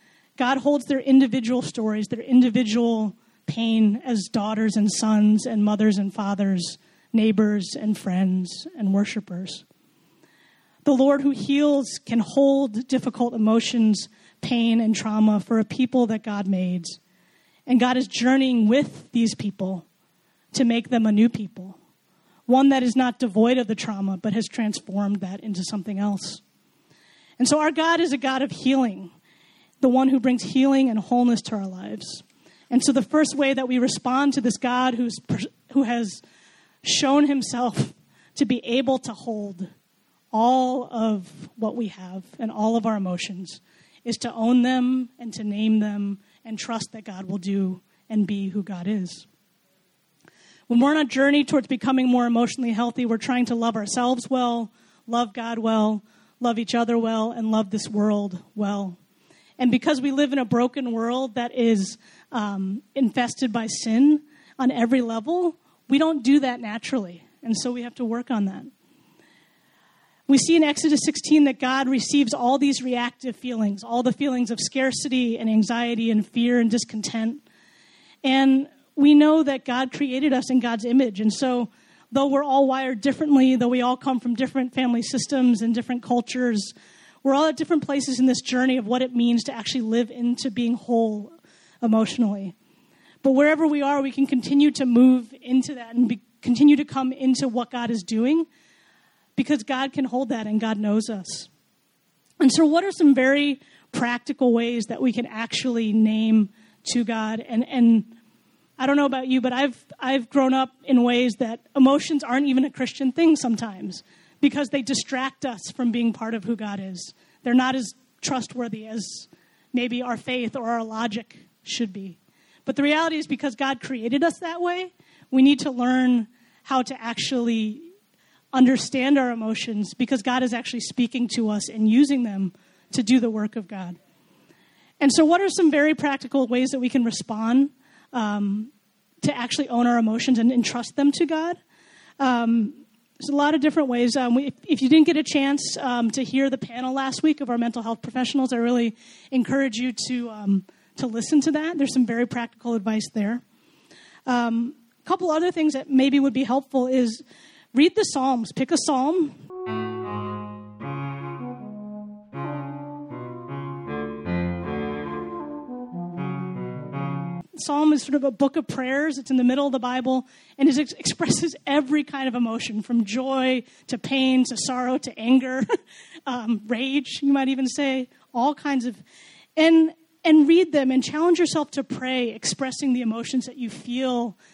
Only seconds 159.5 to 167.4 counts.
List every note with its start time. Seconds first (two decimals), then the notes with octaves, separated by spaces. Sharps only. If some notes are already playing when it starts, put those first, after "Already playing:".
Already playing: F#4
159.66 A2 A3
160.04 G#2 G#3
160.80 C#3 F4
161.19 F4
161.38 B3
161.58 G#3
162.33 C#3 F4
162.45 D4
162.56 C#4
162.68 D4
163.05 D4
163.10 B2 F4
163.49 C#3
163.86 D2 D3
164.26 F2 F3
164.56 F4
164.63 D2 D3 F#4
164.97 D4
165.02 F4
165.29 F4
165.40 D4
165.66 B3
165.91 F3
166.11 F3
166.17 C#3 F#3
166.36 F#3
166.54 B2 F#3
166.74 D3
166.93 C#3 F3